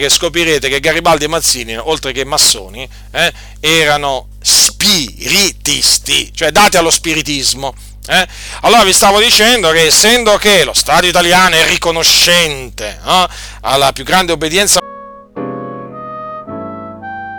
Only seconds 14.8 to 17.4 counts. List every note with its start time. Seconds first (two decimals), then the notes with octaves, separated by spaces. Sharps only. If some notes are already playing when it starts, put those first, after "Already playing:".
Already playing: G#3 B3 C#5
15.36 C3 F3 G#3 B3 D4 C#5
15.92 D#5
16.47 G2 E3 A3 C#4 E4 E5
17.02 G5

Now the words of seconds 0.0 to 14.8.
che scoprirete che Garibaldi e Mazzini, oltre che massoni, eh, erano spiritisti, cioè dati allo spiritismo. Eh? Allora vi stavo dicendo che essendo che lo Stato italiano è riconoscente eh, alla più grande obbedienza